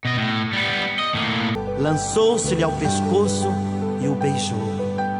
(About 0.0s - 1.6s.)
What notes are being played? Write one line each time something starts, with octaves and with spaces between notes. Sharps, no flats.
B2 D#5
A2
G3 B3
D#5
A2 A#3